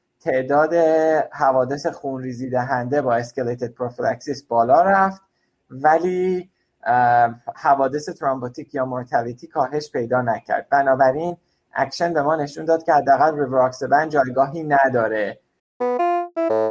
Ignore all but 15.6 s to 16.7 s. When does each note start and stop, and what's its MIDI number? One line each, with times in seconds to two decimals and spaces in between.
15.80 15.97 59
15.99 16.21 65
16.36 16.48 64
16.49 16.67 45